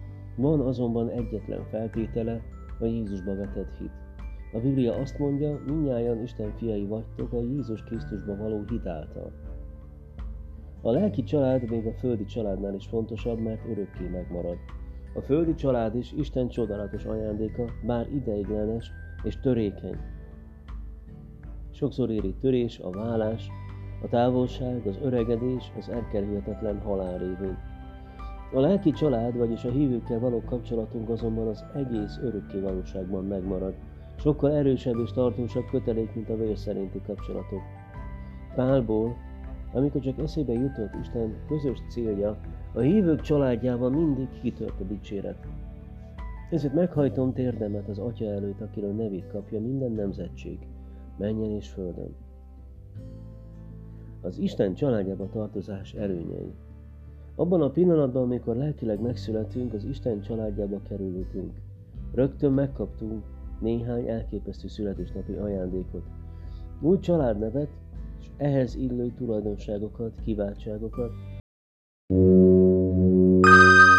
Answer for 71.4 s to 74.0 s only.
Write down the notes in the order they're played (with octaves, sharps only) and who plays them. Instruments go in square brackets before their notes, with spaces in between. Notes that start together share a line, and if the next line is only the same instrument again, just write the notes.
[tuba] F#2
F#2
[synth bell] D#6 G6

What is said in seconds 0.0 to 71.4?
Van azonban egyetlen feltétele, a Jézusba vetett hit. A Biblia azt mondja, minnyáján Isten fiai vagytok a Jézus Krisztusba való hit által. A lelki család még a földi családnál is fontosabb, mert örökké megmarad. A földi család is Isten csodálatos ajándéka, bár ideiglenes és törékeny. Sokszor éri törés, a vállás, a távolság, az öregedés, az elkerülhetetlen halál révén. A lelki család, vagyis a hívőkkel való kapcsolatunk azonban az egész örökké valóságban megmarad. Sokkal erősebb és tartósabb kötelék, mint a vér szerinti kapcsolatok. Pálból, amikor csak eszébe jutott Isten közös célja, a hívők családjában mindig kitört a dicséret. Ezért meghajtom térdemet az Atya előtt, akiről nevét kapja minden nemzetség, menjen és földön. Az Isten családjába tartozás előnyei. Abban a pillanatban, amikor lelkileg megszületünk, az Isten családjába kerülünk. Rögtön megkaptunk néhány elképesztő születésnapi ajándékot. Új családnevet és ehhez illő tulajdonságokat, kiváltságokat,